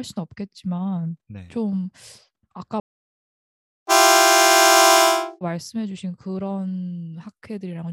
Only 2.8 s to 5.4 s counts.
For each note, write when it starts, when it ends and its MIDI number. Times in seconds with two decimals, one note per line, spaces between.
3.90 5.31 64
3.90 5.31 65
3.90 5.31 67